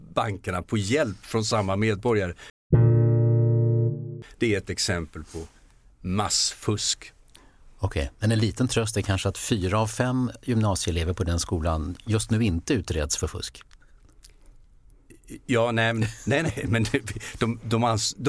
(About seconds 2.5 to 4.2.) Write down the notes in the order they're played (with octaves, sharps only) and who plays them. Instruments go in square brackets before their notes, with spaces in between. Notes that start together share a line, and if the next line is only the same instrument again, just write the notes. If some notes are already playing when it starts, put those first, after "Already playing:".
[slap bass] A#2 D3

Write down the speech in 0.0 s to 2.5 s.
bankerna på hjälp från samma medborgare.